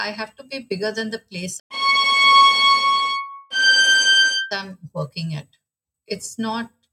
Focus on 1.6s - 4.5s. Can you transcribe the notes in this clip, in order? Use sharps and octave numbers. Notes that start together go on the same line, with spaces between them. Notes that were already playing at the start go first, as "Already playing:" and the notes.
C#6
G6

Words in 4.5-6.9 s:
I'm working at. It's not